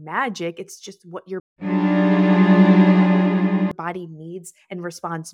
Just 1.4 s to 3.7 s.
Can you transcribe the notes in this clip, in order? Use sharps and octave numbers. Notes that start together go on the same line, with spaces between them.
F#3 G3 D4 D#4 F4 G#4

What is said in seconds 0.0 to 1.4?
magic. It's just what your